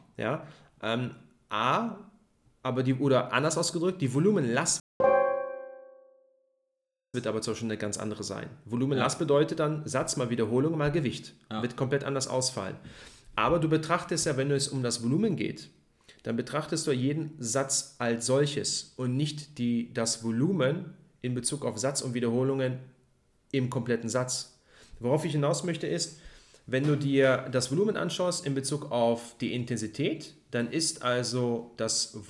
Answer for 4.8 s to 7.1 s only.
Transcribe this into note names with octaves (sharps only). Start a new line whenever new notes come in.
C5 C#5 G5